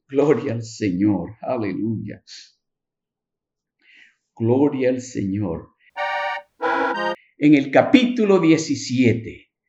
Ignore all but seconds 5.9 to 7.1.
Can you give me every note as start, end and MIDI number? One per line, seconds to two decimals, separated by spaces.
5.97 6.36 74
5.97 6.36 78
5.97 6.36 79
5.97 6.36 82
6.62 6.91 60
6.62 6.91 61
6.62 6.91 64
6.62 6.91 70
6.62 6.91 71
6.94 7.12 53
6.94 7.12 56
6.94 7.12 82
6.94 7.12 91